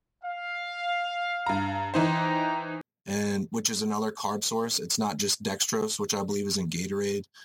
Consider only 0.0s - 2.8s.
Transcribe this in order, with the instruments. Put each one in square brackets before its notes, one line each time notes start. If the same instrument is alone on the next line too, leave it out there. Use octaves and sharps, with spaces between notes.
[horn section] F5
[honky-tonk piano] G2 A#5
[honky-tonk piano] E3 D#4 C5 [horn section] G5 A#5